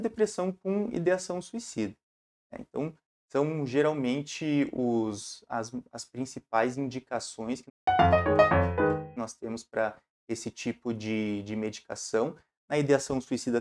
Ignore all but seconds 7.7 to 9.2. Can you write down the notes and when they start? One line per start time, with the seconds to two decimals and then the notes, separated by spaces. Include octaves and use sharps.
7.87 F#5
7.99 F2 F5
8.13 D#5
8.26 D#3 G#3 C#5
8.39 D#5
8.51 F2 C#5
8.78 D#3 G#3 B4